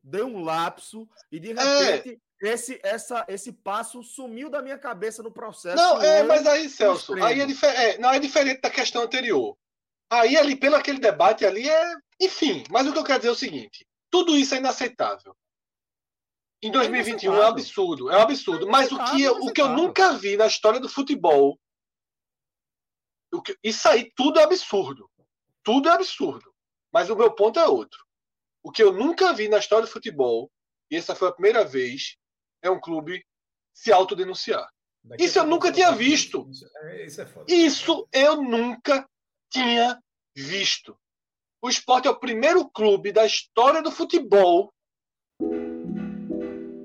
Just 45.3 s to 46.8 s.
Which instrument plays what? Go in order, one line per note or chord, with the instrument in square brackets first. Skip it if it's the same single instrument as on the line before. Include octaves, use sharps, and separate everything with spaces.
[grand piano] B3 E4 G#4
F3 G#3 B3
B3 E4 G4 B4 D5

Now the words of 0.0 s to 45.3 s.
Deu um lapso e de repente. É. Esse, essa, esse passo sumiu da minha cabeça no processo. Não, é, mas aí, Celso, aí é, é, não é diferente da questão anterior. Aí, ali, pelo aquele debate ali, é. Enfim, mas o que eu quero dizer é o seguinte: tudo isso é inaceitável. Em 2021 é, é um absurdo, é um absurdo. É mas o que, eu, o que eu nunca vi na história do futebol, o que, isso aí tudo é absurdo. Tudo é absurdo. Mas o meu ponto é outro. O que eu nunca vi na história do futebol, e essa foi a primeira vez, é um clube se autodenunciar. Isso eu nunca tinha visto. É, isso, é isso eu nunca tinha visto. O esporte é o primeiro clube da história do futebol